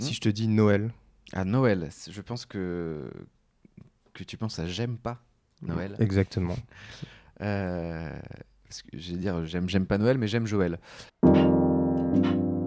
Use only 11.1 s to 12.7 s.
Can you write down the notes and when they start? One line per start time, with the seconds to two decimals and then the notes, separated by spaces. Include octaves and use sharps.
11.23 F2 D#3 G3
12.12 G2 F3 C4